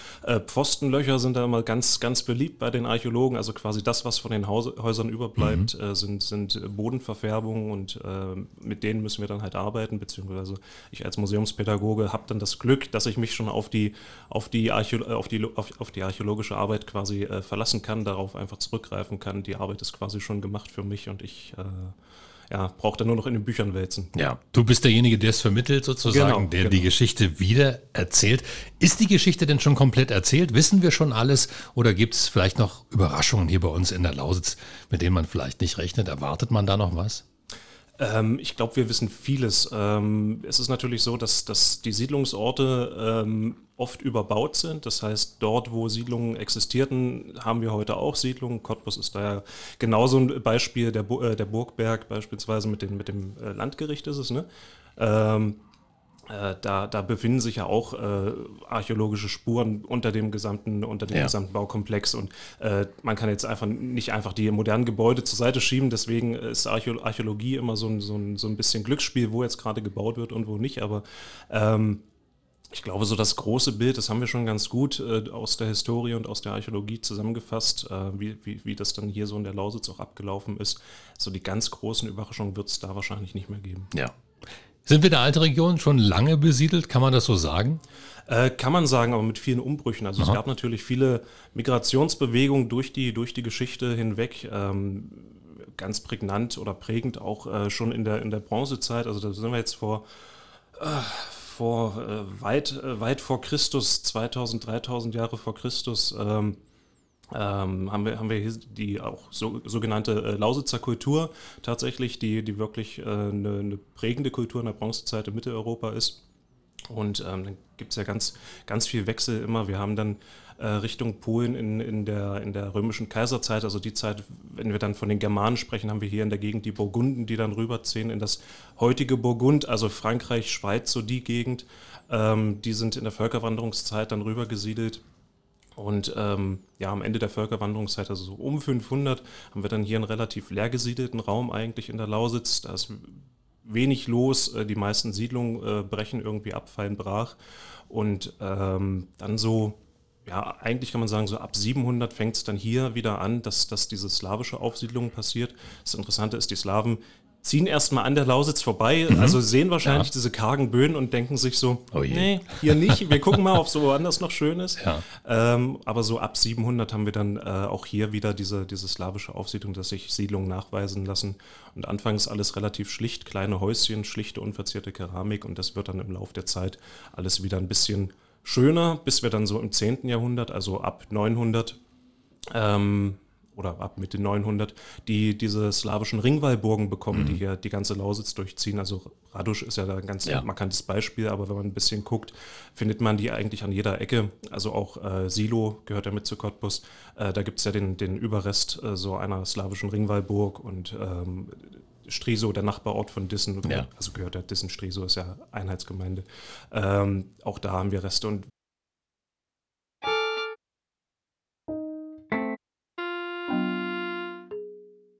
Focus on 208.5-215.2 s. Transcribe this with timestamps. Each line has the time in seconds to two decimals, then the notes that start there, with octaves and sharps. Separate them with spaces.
210.04 A4 G#5 D6 F6
211.68 D#4
212.32 A3 C4 B6
212.98 F4
213.48 F#3 B3 D4
214.51 G#4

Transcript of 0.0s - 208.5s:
Äh, Pfostenlöcher sind da immer ganz, ganz beliebt bei den Archäologen. Also quasi das, was von den Haus Häusern überbleibt, mhm. äh, sind, sind Bodenverfärbungen und äh, mit denen müssen wir dann halt arbeiten, beziehungsweise ich als Museumspädagoge habe dann das Glück, dass ich mich schon auf die, auf die, Archä auf die, auf, auf die archäologische Arbeit quasi äh, verlassen kann, darauf einfach zurückgreifen kann. Die Arbeit ist quasi schon gemacht für mich und ich äh, ja, braucht er nur noch in den Büchern wälzen. Ja, du bist derjenige, der es vermittelt sozusagen, genau, der genau. die Geschichte wieder erzählt. Ist die Geschichte denn schon komplett erzählt? Wissen wir schon alles oder gibt es vielleicht noch Überraschungen hier bei uns in der Lausitz, mit denen man vielleicht nicht rechnet? Erwartet man da noch was? Ähm, ich glaube, wir wissen vieles. Ähm, es ist natürlich so, dass, dass die Siedlungsorte ähm, oft überbaut sind. Das heißt, dort, wo Siedlungen existierten, haben wir heute auch Siedlungen. Cottbus ist da ja genauso ein Beispiel. Der, äh, der Burgberg beispielsweise mit, den, mit dem äh, Landgericht ist es. Ne? Äh, da, da befinden sich ja auch äh, archäologische Spuren unter dem gesamten, unter dem ja. gesamten Baukomplex und äh, man kann jetzt einfach nicht einfach die modernen Gebäude zur Seite schieben. Deswegen ist Archä Archäologie immer so ein, so, ein, so ein bisschen Glücksspiel, wo jetzt gerade gebaut wird und wo nicht. Aber ähm, ich glaube, so das große Bild, das haben wir schon ganz gut äh, aus der Historie und aus der Archäologie zusammengefasst, äh, wie, wie, wie das dann hier so in der Lausitz auch abgelaufen ist. So die ganz großen Überraschungen wird es da wahrscheinlich nicht mehr geben. Ja. Sind wir der alte Region schon lange besiedelt? Kann man das so sagen? Äh, kann man sagen, aber mit vielen Umbrüchen. Also Aha. es gab natürlich viele Migrationsbewegungen durch die, durch die Geschichte hinweg. Ähm, ganz prägnant oder prägend auch äh, schon in der, in der Bronzezeit. Also da sind wir jetzt vor, äh, vor äh, weit, äh, weit vor Christus, 2000, 3000 Jahre vor Christus. Ähm, ähm, haben, wir, haben wir hier die auch so, sogenannte äh, Lausitzer Kultur tatsächlich, die, die wirklich äh, eine, eine, prägende Kultur in der Bronzezeit in Mitteleuropa ist. Und ähm, dann gibt es ja ganz, ganz viel Wechsel immer. Wir haben dann äh, Richtung Polen in, in, der, in der römischen Kaiserzeit, also die Zeit, wenn wir dann von den Germanen sprechen, haben wir hier in der Gegend die Burgunden, die dann rüberziehen in das heutige Burgund, also Frankreich, Schweiz, so die Gegend. Ähm, die sind in der Völkerwanderungszeit dann rübergesiedelt. Und ähm, ja, am Ende der Völkerwanderungszeit, also so um 500, haben wir dann hier einen relativ leer gesiedelten Raum eigentlich in der Lausitz. Da ist wenig los. Äh, die meisten Siedlungen äh, brechen irgendwie ab, fallen brach. Und ähm, dann so, ja, eigentlich kann man sagen, so ab 700 fängt es dann hier wieder an, dass, dass diese slawische Aufsiedlung passiert. Das Interessante ist, die Slawen ziehen erstmal an der Lausitz vorbei, mhm. also sehen wahrscheinlich ja. diese kargen Böen und denken sich so, oh nee, hier nicht, wir gucken mal, ob es woanders noch schön ist. Ja. Ähm, aber so ab 700 haben wir dann äh, auch hier wieder diese, diese slawische Aufsiedlung, dass sich Siedlungen nachweisen lassen. Und anfangs alles relativ schlicht, kleine Häuschen, schlichte, unverzierte Keramik und das wird dann im Laufe der Zeit alles wieder ein bisschen schöner, bis wir dann so im 10. Jahrhundert, also ab 900, ähm, oder ab Mitte 900, die diese slawischen Ringwallburgen bekommen, mhm. die hier die ganze Lausitz durchziehen. Also Radusch ist ja da ein ganz ja. markantes Beispiel, aber wenn man ein bisschen guckt, findet man die eigentlich an jeder Ecke. Also auch äh, Silo gehört ja mit zu Cottbus. Äh, da gibt es ja den, den Überrest äh, so einer slawischen Ringwallburg und ähm, Striso, der Nachbarort von Dissen, ja. also gehört ja Dissen, Striso ist ja Einheitsgemeinde. Ähm, auch da haben wir Reste und